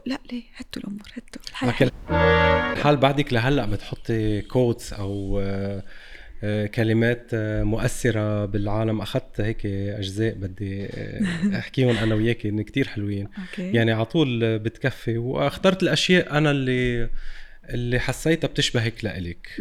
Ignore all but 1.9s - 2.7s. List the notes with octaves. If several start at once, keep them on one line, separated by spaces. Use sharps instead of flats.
E2 B3 D4 A#4 C#5